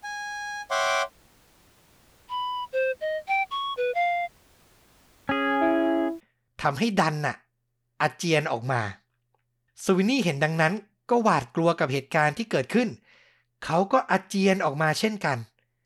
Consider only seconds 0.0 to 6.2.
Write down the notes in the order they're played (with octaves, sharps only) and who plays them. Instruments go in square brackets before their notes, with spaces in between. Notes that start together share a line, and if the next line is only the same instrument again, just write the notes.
[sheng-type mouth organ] G#5
C#5 E5 F#5 G5 C6 D6
[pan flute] B5
C5
D#5
G5
C#6
B4
F5
[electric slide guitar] C#4 G#4
[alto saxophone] E4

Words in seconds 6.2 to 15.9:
ทำให้ดันน่ะอาเจียนออกมาสวินนี่เห็นดังนั้นก็หวาดกลัวกับเหตุการณ์ที่เกิดขึ้นเขาก็อาเจียนออกมาเช่นกัน